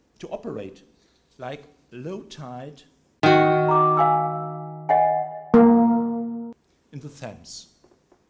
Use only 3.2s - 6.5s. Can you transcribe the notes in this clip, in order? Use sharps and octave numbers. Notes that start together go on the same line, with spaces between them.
D#3 F#4
A#5 D6
F5 G#5 E6
D#5 F#5 G#5
A#3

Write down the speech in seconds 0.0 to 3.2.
to operate like low tide